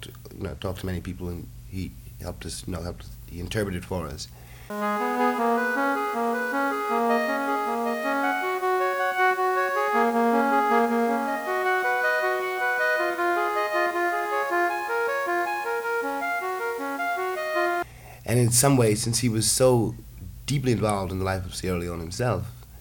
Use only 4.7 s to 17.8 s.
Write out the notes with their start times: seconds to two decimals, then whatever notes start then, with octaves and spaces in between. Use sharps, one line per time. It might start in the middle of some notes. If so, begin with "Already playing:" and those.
Already playing: G#3
4.81 G#4
5.00 B3
5.19 G#4
5.38 A#3
5.57 B4
5.76 C#4
5.95 G#4
6.14 A#3
6.33 B4
6.52 C#4
6.71 G#4
6.90 A#3
7.09 D#5
7.28 C#4
7.47 G#4
7.66 A#3
7.85 D#5
8.04 C#4
8.23 F#5
8.42 F#4
8.62 F#4
8.80 C#5
8.99 F#5
9.18 F#4
9.37 F#4
9.56 C#5
9.76 G#4
9.94 A#3
10.13 A#3
10.32 C#4
10.51 G#4
10.70 A#3
10.89 A#3
11.08 C#4
11.27 D#5
11.47 F#4
11.65 F#5
11.84 B4
12.04 D#5
12.23 F#4
12.42 F#5
12.60 B4
12.79 D#5
12.99 F4
13.17 F4
13.36 G#4
13.56 D#5
13.74 F4
13.94 F4
14.12 G#4
14.31 C#5
14.51 F4
14.70 G#5
14.89 A#4
15.08 C#5
15.27 F4
15.46 G#5
15.65 A#4
15.83 A#4
16.03 C#4
16.21 F5
16.41 F#4
16.59 A#4
16.79 C#4
16.98 F5
17.17 F#4
17.36 D#5
17.55 F4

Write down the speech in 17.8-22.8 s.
And in some ways, since he was so deeply involved in the life of Sierra Leone himself,